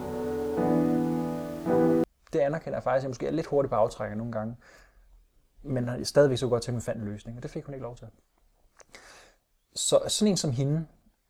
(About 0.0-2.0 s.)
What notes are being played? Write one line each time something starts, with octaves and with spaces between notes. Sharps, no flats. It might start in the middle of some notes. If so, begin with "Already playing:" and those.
Already playing: E2 D3 F#3 B3
E3 B3 D4
E3 B3 E4 G4 B4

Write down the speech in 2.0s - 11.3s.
det anerkender jeg faktisk, at jeg måske er lidt hurtigt på aftrækker nogle gange, men stadigvæk så godt til, at man fandt en løsning, og det fik hun ikke lov til. Så sådan en som hende,